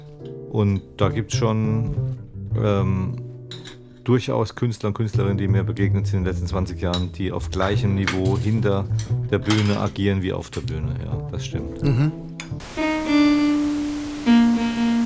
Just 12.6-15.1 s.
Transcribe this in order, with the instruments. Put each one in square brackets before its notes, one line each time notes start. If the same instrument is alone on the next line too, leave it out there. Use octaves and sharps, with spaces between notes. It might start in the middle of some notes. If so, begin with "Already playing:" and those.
[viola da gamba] D#4
D4
A#3
A#3